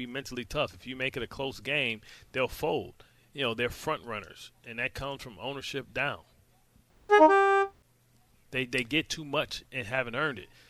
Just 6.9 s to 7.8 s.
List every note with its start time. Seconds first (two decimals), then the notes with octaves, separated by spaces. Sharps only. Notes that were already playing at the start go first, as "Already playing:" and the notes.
7.11 G#4
7.20 D#4
7.29 G4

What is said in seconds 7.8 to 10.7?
They they get too much and haven't earned it.